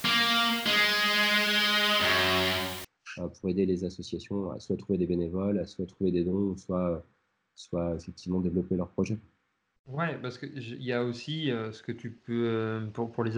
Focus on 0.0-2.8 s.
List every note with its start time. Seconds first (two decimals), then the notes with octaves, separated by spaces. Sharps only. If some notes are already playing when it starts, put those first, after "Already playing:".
0.05 A#3
0.67 G#3
2.01 F#2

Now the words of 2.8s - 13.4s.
pour aider les associations à soit trouver des bénévoles, à soit trouver des dons, soit, soit effectivement développer leur projet. Ouais, parce qu'il y a aussi euh, ce que tu peux, euh, pour, pour les